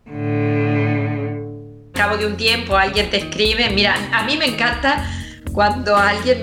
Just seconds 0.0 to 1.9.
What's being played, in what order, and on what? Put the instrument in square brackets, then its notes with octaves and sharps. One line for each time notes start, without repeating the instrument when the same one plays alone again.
[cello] A2 D3